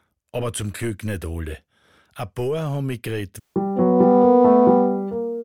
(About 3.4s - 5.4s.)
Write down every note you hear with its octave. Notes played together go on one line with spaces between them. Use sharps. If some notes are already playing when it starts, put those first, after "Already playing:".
G3
F#3 B3
G3
A#3
A3
G3
A#3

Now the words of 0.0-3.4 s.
Aber zum Glück nicht alle. Ein paar haben mich geredet,